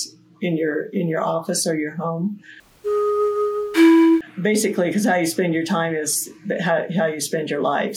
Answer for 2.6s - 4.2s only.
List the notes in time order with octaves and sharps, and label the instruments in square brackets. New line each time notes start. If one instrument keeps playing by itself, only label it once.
[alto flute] G#4
[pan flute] E4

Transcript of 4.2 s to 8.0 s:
Basically, because how you spend your time is how, how you spend your life.